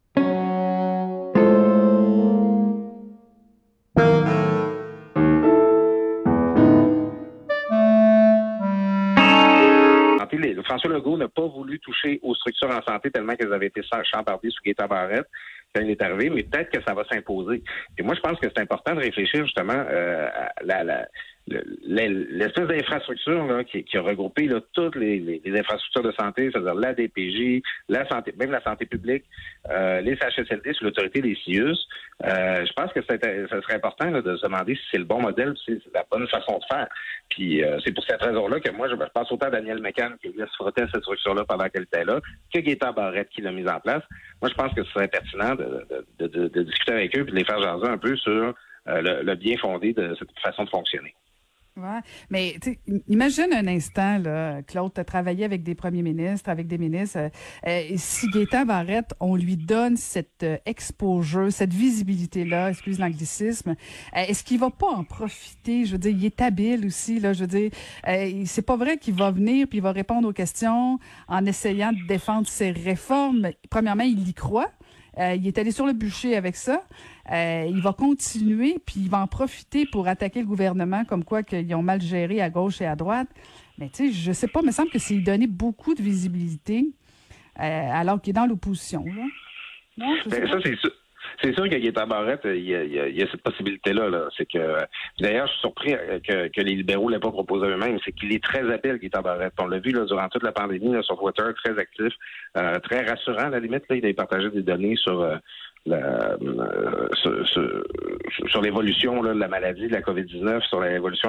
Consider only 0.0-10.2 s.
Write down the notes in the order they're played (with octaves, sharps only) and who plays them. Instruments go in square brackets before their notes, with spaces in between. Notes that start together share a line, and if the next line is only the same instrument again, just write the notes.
[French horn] F#3 [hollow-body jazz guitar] C#4
[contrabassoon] A2 [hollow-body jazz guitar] G#3 F4 A4 [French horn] C5
[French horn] A#3
[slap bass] D#3 F#3 B3 [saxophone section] A#3
[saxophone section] A2
[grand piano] D#2
E4 A4
E2
A2 D3 B3 D#4
[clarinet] D5
A3
G3
[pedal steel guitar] C#4 D#4 A4
[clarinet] G#4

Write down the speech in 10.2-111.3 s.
santé. Les, François Legault n'a pas voulu toucher aux structures en santé tellement qu'elles avaient été chambardées sous Gaëtan Barrette quand il est arrivé, mais peut-être que ça va s'imposer. Et moi, je pense que c'est important de réfléchir justement euh, à la, la l'espèce d'infrastructure qui, qui, a regroupé là, toutes les, les, infrastructures de santé, c'est-à-dire la DPJ, la santé, même la santé publique, euh, les CHSLD sous l'autorité des CIUS. Euh, je pense que ça serait important là, de se demander si c'est le bon modèle, si c'est la bonne façon de faire. Puis euh, c'est pour cette raison-là que moi, je pense autant à Daniel McCann qui se frottait cette structure-là pendant qu'elle était là, que Gaétan Barrette qui l'a mise en place. Moi, je pense que ce serait pertinent de, de, de, de discuter avec eux et de les faire jaser un peu sur euh, le, le bien fondé de cette façon de fonctionner. Ouais, mais imagine un instant, là, Claude, tu as travaillé avec des premiers ministres, avec des ministres. Euh, euh si Gaétan Barrette, on lui donne cette euh, exposure, cette visibilité-là, excuse l'anglicisme, euh, est-ce qu'il va pas en profiter? Je veux dire, il est habile aussi, là, je veux dire, c'est pas vrai qu'il va venir puis il va répondre aux questions en essayant de défendre ses réformes. Premièrement, il y croit. Euh, il est allé sur le bûcher avec ça. Euh, il va continuer, puis il va en profiter pour attaquer le gouvernement, comme quoi qu'ils ont mal géré à gauche et à droite. Mais tu sais, je sais pas, il me semble que c'est donner beaucoup de visibilité euh, alors qu'il est dans l'opposition. Non, ben, ça, c'est c'est sûr qu'il est Barrette, il y a, il y a, cette possibilité-là. -là, c'est que d'ailleurs, je suis surpris que, que les libéraux l'aient pas proposé eux-mêmes. C'est qu'il est très habile, Gaétan Barrette. On l'a vu là, durant toute la pandémie là, sur Twitter, très actif, euh, très rassurant à la limite. Là, il a partagé des données sur euh, la, euh, sur, l'évolution de la maladie de la COVID-19, sur l'évolution